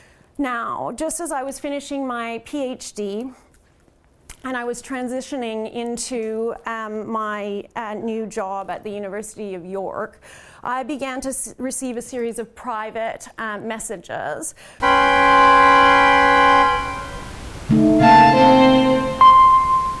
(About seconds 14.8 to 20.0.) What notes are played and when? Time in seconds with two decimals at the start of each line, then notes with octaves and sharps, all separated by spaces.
14.82 C#4 B4 G5 B5 C6
17.69 D3 A3 D#4
18.00 C#3 A#3 F5 A5
18.35 C4 C5
19.21 C6